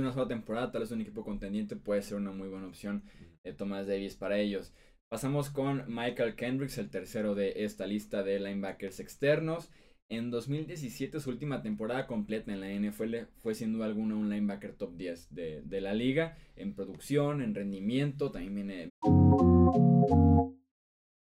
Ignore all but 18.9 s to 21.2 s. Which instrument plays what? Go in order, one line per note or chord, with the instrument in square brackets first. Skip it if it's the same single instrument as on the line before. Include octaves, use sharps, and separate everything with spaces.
[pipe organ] F#2 C#3 F3 B3 D#4
F2 F3 B3 F4
C#3 F3 A#3
F2 D#3 A#3 C#4